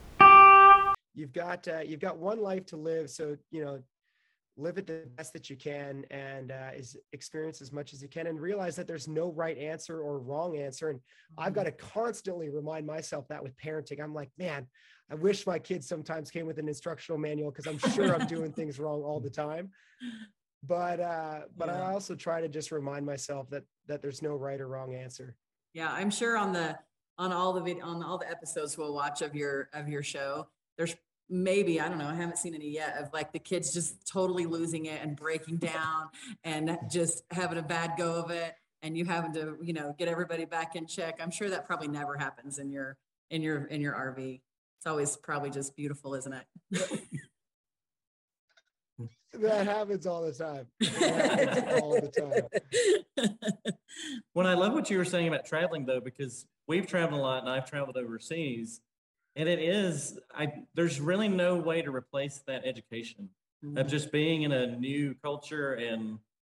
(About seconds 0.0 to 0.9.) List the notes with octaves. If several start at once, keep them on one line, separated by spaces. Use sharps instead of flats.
G4